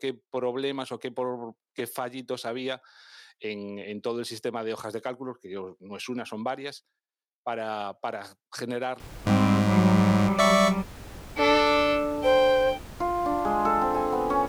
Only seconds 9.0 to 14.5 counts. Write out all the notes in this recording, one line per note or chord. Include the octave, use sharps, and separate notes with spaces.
G#2 G3 C4
F#3 G3
D5 E5 C#6
D4 A4
C5 G5
F4
D4
G#3
A4
C4
G#5
B3
C#4